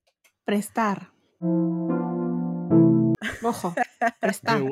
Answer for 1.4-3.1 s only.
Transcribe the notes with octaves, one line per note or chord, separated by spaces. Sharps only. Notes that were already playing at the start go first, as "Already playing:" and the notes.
Already playing: F3 E4
F3 B3 D4 F4
C3 E3 A3 E4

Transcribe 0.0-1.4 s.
Prestar.